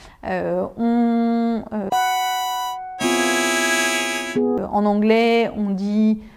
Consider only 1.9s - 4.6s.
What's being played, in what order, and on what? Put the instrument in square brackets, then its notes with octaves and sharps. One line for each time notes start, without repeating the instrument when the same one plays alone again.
[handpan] F#5 [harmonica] B5
[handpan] B3 C4 F4 [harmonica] E4 G#4 C#5
[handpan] B3 G#4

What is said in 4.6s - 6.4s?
anglais, on dit